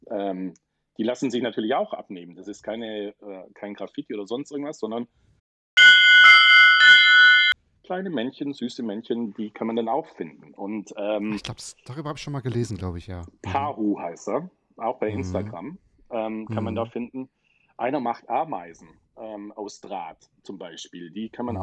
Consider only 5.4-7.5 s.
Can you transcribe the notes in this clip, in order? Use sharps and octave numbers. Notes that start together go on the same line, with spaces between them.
F#6 C7 F#7 G7
E6 C7
F#6 A6 G7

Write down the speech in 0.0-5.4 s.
Ähm, die lassen sich natürlich auch abnehmen. Das ist keine, äh, kein Graffiti oder sonst irgendwas, sondern